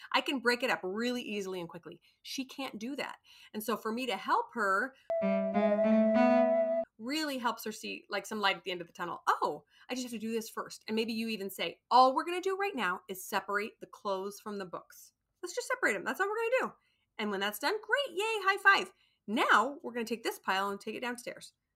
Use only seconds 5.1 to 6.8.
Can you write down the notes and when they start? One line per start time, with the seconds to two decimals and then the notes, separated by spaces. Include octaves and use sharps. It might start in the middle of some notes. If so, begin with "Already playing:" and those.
Already playing: E5
5.22 G3
5.54 G#3 F5
5.61 E5
5.70 D#5
5.77 E5
5.84 A3
6.15 B3